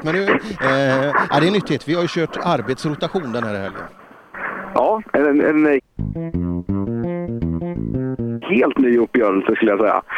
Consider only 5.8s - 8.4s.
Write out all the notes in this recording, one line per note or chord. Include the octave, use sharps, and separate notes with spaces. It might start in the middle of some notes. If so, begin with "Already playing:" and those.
G#1
E3
F2
G2
A#2
F3
A#2
E2
F3
A1
C3
A#2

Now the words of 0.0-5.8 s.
Men nu, eh, ja, det är nyttigt. Vi har ju kört arbetsrotation den här helgen. Ja, en, en